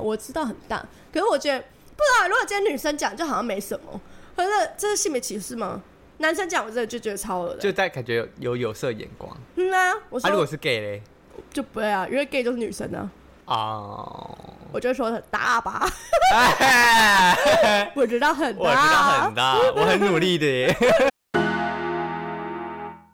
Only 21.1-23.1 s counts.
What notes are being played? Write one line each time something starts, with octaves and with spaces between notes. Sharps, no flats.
E2 E3 G#3 F4 F#6